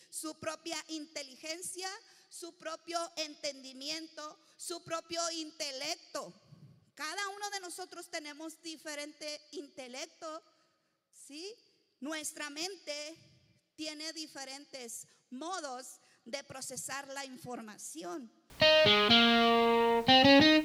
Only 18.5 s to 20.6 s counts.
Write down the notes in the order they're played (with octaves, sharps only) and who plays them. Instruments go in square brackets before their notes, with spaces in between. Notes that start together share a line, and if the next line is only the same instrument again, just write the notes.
[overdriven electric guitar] D#4
G#3
A#3
C4
C#4
D#4